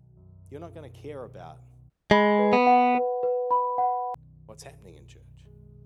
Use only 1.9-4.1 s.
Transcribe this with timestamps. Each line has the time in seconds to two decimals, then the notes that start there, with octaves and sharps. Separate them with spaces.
2.11 G#3 B5
2.39 B4
2.53 B3
2.67 F#5
2.95 B4
3.23 B4
3.51 B5
3.78 F#5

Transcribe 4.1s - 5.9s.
what's happening in church.